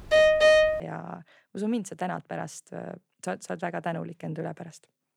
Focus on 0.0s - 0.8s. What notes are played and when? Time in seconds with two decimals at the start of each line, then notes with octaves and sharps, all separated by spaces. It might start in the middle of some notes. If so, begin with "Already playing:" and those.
0.11 D#5
0.41 D#5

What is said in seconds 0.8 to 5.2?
ja usu mind, sa tänad pärast, äh, sa oled väga tänulik enda üle pärast